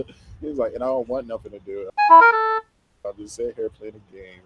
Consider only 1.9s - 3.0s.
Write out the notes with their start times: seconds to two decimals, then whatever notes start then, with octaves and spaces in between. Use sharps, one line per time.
1.98 G#5
2.09 E4
2.21 A#4
2.32 A4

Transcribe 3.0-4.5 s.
I'll just sit here playing a game.